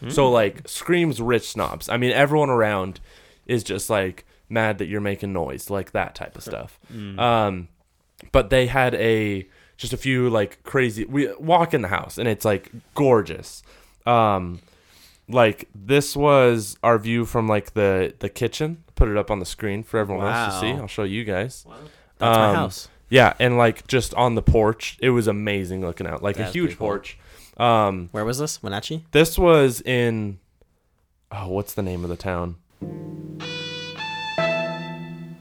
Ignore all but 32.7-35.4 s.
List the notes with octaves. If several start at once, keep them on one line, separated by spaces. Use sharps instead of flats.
G2 D#3 F3
B4
A5
E3 F3 B3 E5